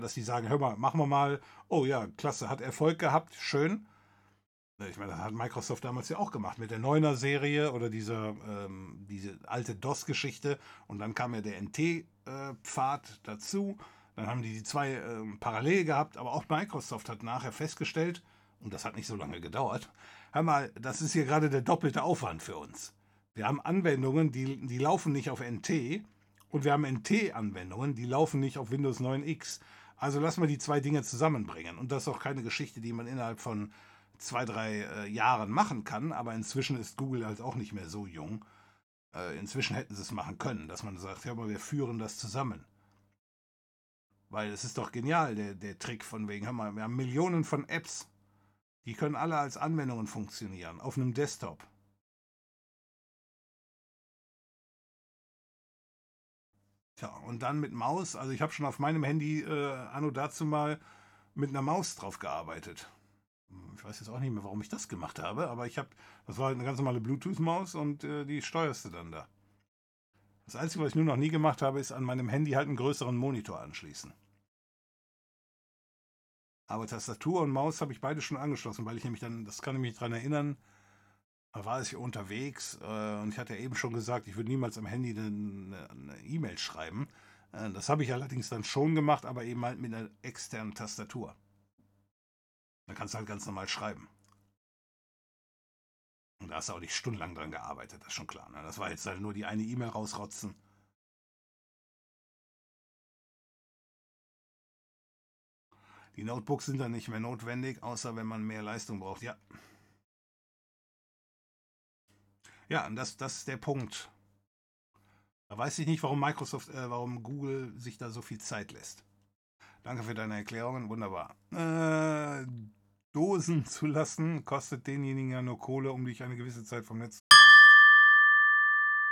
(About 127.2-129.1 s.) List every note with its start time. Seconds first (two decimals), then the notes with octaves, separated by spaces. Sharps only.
127.31 D6 G#6 A6 G7